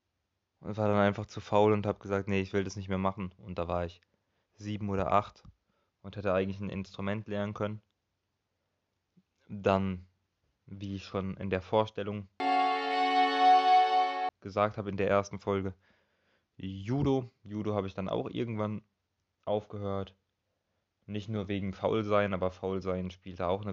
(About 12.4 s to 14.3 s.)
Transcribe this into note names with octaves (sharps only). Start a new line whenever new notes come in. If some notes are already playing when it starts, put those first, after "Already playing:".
Already playing: C#4 F#4 A4 F5
F#5